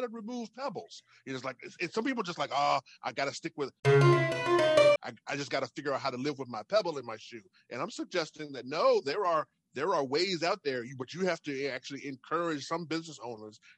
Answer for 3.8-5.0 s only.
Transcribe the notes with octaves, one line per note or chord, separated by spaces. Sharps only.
C#3
F4
E4
B4
F4
D#4
D5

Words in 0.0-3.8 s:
to remove pebbles. It's like it's, it's some people just like, oh, I got to stick with.